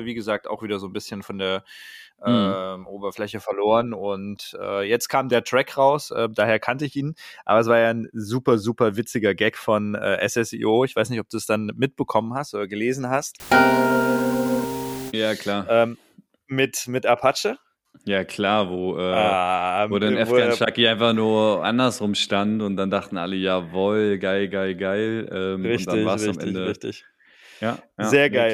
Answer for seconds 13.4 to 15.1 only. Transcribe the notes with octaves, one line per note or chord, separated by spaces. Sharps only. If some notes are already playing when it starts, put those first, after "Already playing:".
C3 G#3 B3 C4 A#4 C5 G5 F#6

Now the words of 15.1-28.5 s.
Ja, klar. Ähm, mit, mit Apache. Ja, klar, wo, äh, Ah, wo dann Afghan Shaki einfach nur andersrum stand und dann dachten alle, jawohl, geil, geil, geil. Ähm, und dann Richtig, war's am richtig, Ende. richtig. Ja, ja, Sehr ja, geil.